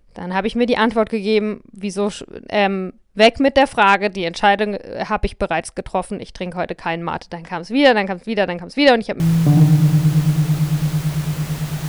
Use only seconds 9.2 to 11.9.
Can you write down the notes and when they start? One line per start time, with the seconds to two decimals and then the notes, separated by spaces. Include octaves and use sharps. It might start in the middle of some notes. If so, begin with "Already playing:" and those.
Already playing: E3
9.46 D3
9.57 D#3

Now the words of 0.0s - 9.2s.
Dann habe ich mir die Antwort gegeben, wieso ähm, weg mit der Frage, die Entscheidung äh, habe ich bereits getroffen, ich trinke heute keinen Mate. Dann kam es wieder, dann kam es wieder, dann kam es wieder und ich habe